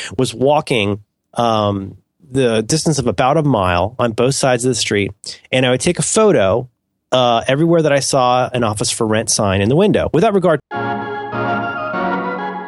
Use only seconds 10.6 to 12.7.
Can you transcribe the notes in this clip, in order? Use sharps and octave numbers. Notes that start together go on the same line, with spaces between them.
A#2 G#3 C#4 F4 G#4
G#4
A#2 G#3 C#4 F4 D#5
F5
F5
D#5
F#3 A#3 C#4 F4 C#5
B4
B4
G#4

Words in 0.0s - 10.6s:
was walking um, the distance of about a mile on both sides of the street, and I would take a photo uh, everywhere that I saw an office for rent sign in the window, without regard